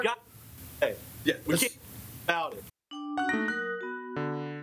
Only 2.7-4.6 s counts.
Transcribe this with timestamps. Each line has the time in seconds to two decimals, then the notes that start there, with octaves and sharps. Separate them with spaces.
2.91 D4 G5 D6
3.17 C#4 D4 F#4 F#5 F#6
3.29 A3 A#3 D#4 A#6
3.48 F#3 A#4 D#6 F#6
3.81 B3 F#4
4.16 D3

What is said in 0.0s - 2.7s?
we got. Hey, yeah, we can't about it.